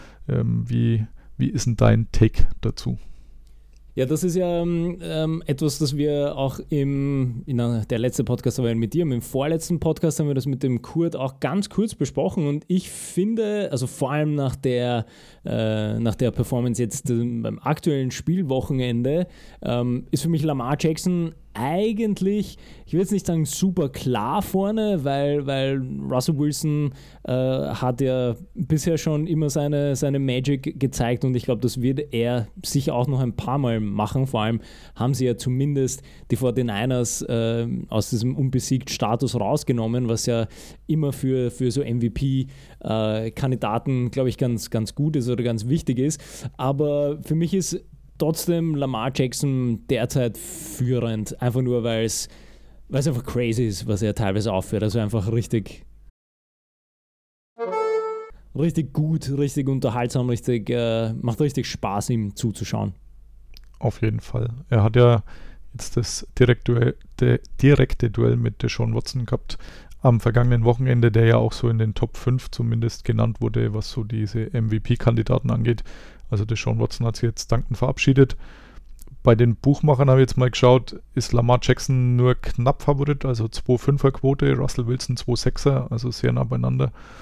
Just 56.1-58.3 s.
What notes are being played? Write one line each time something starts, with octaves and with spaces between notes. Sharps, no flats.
A#3
F#3
A4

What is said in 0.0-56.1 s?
Ähm, wie, wie ist denn dein Take dazu? Ja, das ist ja ähm, etwas, das wir auch im, in der letzten Podcast war mit dir, im vorletzten Podcast haben wir das mit dem Kurt auch ganz kurz besprochen und ich finde, also vor allem nach der, äh, nach der Performance jetzt äh, beim aktuellen Spielwochenende, ähm, ist für mich Lamar Jackson eigentlich, ich will jetzt nicht sagen super klar vorne, weil, weil Russell Wilson äh, hat ja bisher schon immer seine, seine Magic gezeigt und ich glaube, das wird er sicher auch noch ein paar Mal machen. Vor allem haben sie ja zumindest die 49ers äh, aus diesem unbesiegt Status rausgenommen, was ja immer für, für so MVP-Kandidaten, äh, glaube ich, ganz, ganz gut ist oder ganz wichtig ist. Aber für mich ist trotzdem Lamar Jackson derzeit führend, einfach nur weil es einfach crazy ist, was er teilweise aufführt. Also einfach richtig,